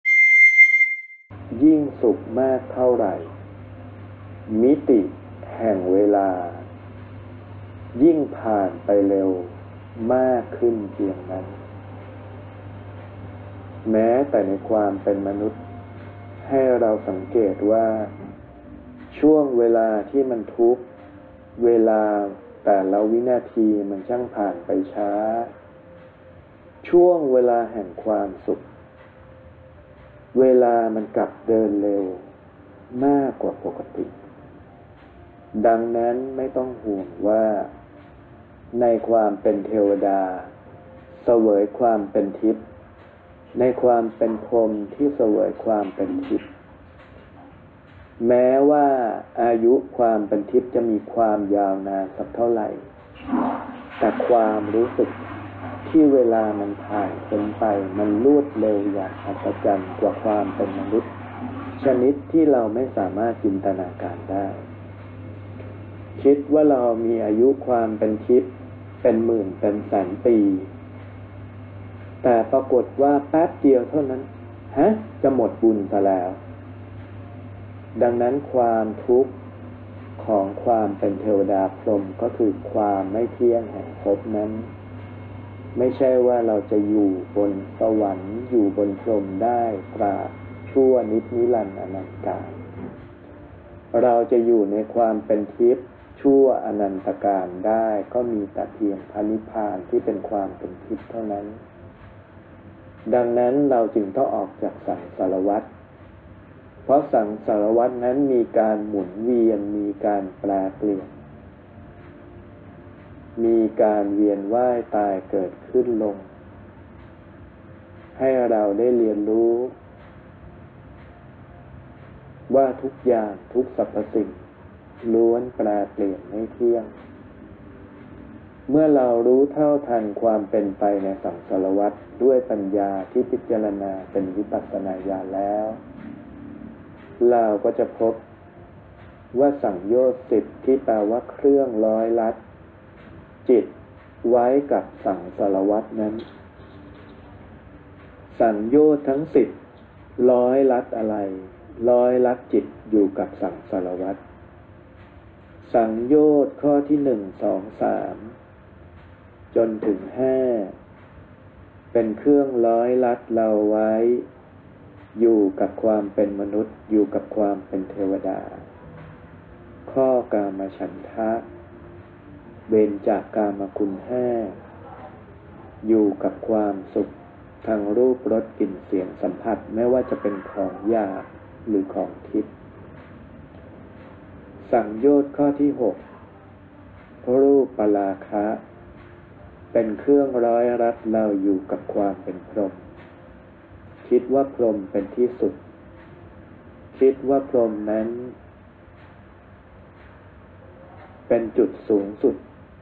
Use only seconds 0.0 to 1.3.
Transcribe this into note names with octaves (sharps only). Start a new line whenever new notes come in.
C7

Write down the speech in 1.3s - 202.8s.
ยิ่งสุขมากเท่าไหร่มิติแห่งเวลายิ่งผ่านไปเร็วมากขึ้นเพียงนั้นแม้แต่ในความเป็นมนุษย์ให้เราสังเกตว่าช่วงเวลาที่มันทุกเวลาแต่ละวินาทีมันช่างผ่านไปช้าช่วงเวลาแห่งความสุขเวลามันกลับเดินเร็วมากกว่าปกติดังนั้นไม่ต้องห่วงว่าในความเป็นเทวดาเสวยความเป็นทิพย์ในความเป็นพรมที่เสวยความเป็นทิพย์แม้ว่าอายุความเป็นทิพย์จะมีความยาวนานสักเท่าไหร่แต่ความรู้สึกที่เวลามันผ่านเป็นไปมันรวดเร็วอย่างอัศจรรย์กว่าความเป็นมนุษย์ชนิดที่เราไม่สามารถจินตนาการได้คิดว่าเรามีอายุความเป็นทิพย์เป็นหมื่นเป็นแสนปีแต่ปรากฏว่าแป๊บเดียวเท่านั้นฮะจะหมดบุญซะแล้วดังนั้นความทุกข์ของความเป็นเทวดาพรหมก็คือความไม่เที่ยงแห่งภพนั้นไม่ใช่ว่าเราจะอยู่บนสวรรค์อยู่บนพรหมได้ตราบชั่วนิดนิรันดร์อนันตกาลเราจะอยู่ในความเป็นทิพย์ชั่วอนันตการได้ก็มีแต่เพียงพระนิพพานที่เป็นความเป็นทิพย์เท่านั้นดังนั้นเราจึงต้องออกจากสังสารวัฏเพราะสังสารวัตนั้นมีการหมุนเวียนมีการแปลเปลี่ยนมีการเวียนว่ายตายเกิดขึ้นลงให้เราได้เรียนรู้ว่าทุกอย่างทุกสรรพสิ่งล้วนแปลเปลี่ยนไม่เที่ยงเมื่อเรารู้เท่าทันความเป็นไปในสังสารวัตด้วยปัญญาที่พิจารณาเป็นวิปัสสนาญาณแล้วเราก็จะพบว่าสังโยชน์สิบที่แปลว่าเครื่องร้อยลัดจิตไว้กับสังสารวัตนั้นสังโยชน์ทั้งสิบร้อยลัดอะไรร้อยลัดจิตอยู่กับสังสารวัตรสังโยชน์ข้อที่หนึ่งสองสามจนถึงห้าเป็นเครื่องร้อยลัดเราไว้อยู่กับความเป็นมนุษย์ อยู่กับความเป็นเทวดาข้อกามฉันทะเบนจากกามคุณห้าอยู่กับความสุขทางรูปรสกลิ่นเสียงสัมผัสไม่ว่าจะเป็นของหยาบหรือของทิพย์สังโยชน์ข้อที่หกรูปปราคะเป็นเครื่องร้อยรัดเราอยู่กับความเป็นพรหมคิดว่าพรหมเป็นที่สุดคิดว่าพรหมนั้นเป็นจุดสูงสุด